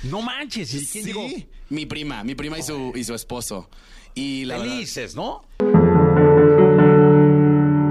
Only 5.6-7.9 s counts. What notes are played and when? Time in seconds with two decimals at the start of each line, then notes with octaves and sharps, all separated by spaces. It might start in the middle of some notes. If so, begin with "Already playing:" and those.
Already playing: G#3 B3
5.74 F2
5.95 D3
6.16 D3
6.37 D3
6.58 F#3
6.78 D3